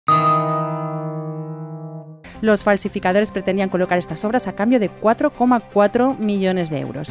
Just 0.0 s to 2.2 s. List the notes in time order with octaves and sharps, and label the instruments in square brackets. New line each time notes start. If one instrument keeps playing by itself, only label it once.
[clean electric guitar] D#3 E3 [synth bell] D#6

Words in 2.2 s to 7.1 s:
Los falsificadores pretendían colocar estas obras a cambio de 4,4 millones de euros.